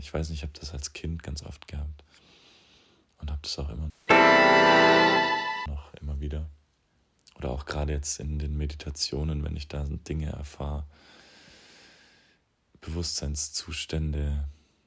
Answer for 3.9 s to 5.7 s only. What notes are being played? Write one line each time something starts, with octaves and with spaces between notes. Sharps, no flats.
E2 C3 E3 G3 C4 A4 A5 B5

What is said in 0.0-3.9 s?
Ich weiß nicht, ich habe das als Kind ganz oft gehabt und habe das auch immer